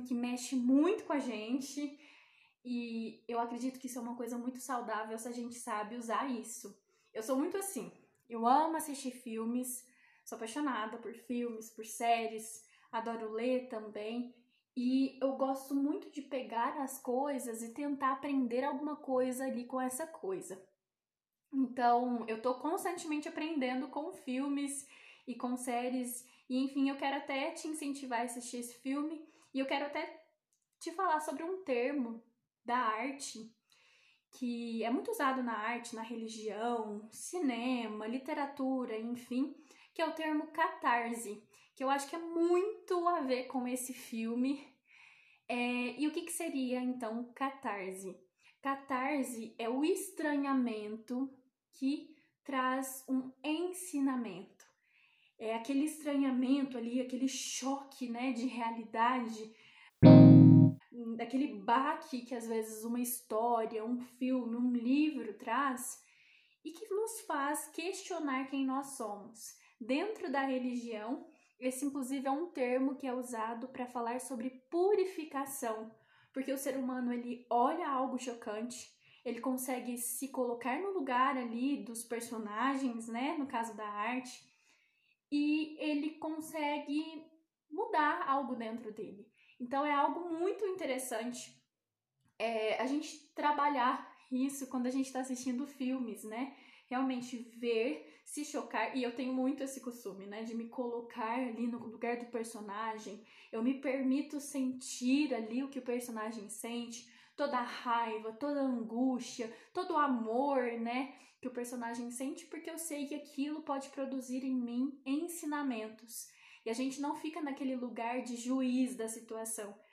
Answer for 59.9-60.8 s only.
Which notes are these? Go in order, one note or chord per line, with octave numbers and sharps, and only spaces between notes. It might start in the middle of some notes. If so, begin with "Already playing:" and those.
A#2 D#3 F3 C4 D#4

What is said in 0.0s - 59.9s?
que mexe muito com a gente. E eu acredito que isso é uma coisa muito saudável se a gente sabe usar isso. Eu sou muito assim. Eu amo assistir filmes, sou apaixonada por filmes, por séries, adoro ler também. E eu gosto muito de pegar as coisas e tentar aprender alguma coisa ali com essa coisa. Então, eu tô constantemente aprendendo com filmes e com séries. E enfim, eu quero até te incentivar a assistir esse filme. E eu quero até te falar sobre um termo da arte, que é muito usado na arte, na religião, cinema, literatura, enfim, que é o termo catarse, que eu acho que é muito a ver com esse filme. É, e o que, que seria então catarse? Catarse é o estranhamento que traz um ensinamento. É aquele estranhamento ali, aquele choque né, de realidade